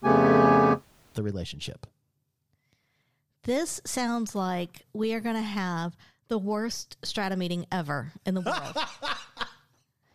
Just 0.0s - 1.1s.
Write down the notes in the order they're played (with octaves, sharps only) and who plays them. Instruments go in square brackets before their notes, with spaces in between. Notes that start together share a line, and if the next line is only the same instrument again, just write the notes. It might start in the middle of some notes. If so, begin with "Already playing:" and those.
[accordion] F2 C#3 A3 B3 G4 G#5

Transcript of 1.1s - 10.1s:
the relationship. This sounds like we are going to have the worst strata meeting ever in the world.